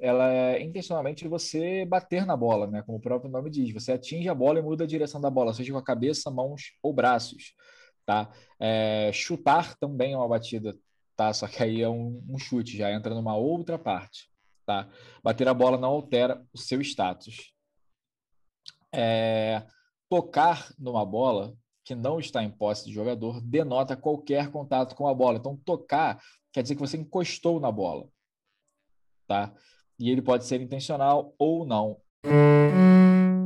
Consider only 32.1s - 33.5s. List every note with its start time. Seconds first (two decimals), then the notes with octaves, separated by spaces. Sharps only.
32.27 D3
32.74 F#3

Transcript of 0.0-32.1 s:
Ela é intencionalmente você bater na bola, né? Como o próprio nome diz. Você atinge a bola e muda a direção da bola, seja com a cabeça, mãos ou braços, tá? É, chutar também é uma batida, tá? Só que aí é um, um, chute, já entra numa outra parte, tá? Bater a bola não altera o seu status. É, tocar numa bola que não está em posse de jogador denota qualquer contato com a bola. Então, tocar quer dizer que você encostou na bola tá? E ele pode ser intencional ou não.